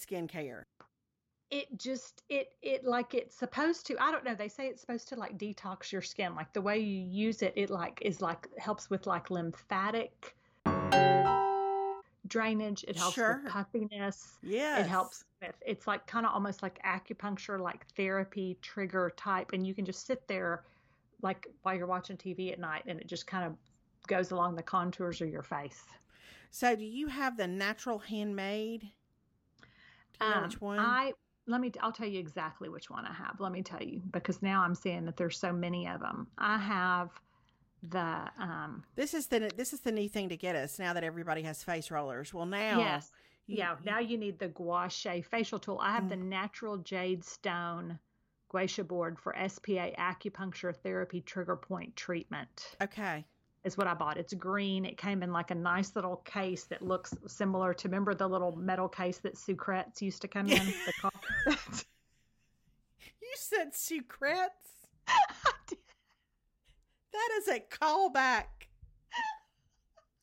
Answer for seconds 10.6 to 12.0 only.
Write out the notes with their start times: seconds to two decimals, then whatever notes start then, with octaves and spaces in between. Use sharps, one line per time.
10.66 G1 F#2 C#6
10.92 C#3 F#3 G4
11.25 A#5 B5 E6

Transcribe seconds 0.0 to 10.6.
to skincare. It just it it like it's supposed to i don't know they say it's supposed to like detox your skin. Like the way you use it it like is like helps with like lymphatic